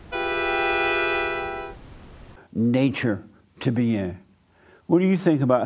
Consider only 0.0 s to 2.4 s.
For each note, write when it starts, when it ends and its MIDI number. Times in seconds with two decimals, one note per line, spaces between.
0.13 1.70 65
0.13 1.70 67
0.13 1.70 68
0.13 1.70 71
0.13 1.70 76
0.13 1.70 79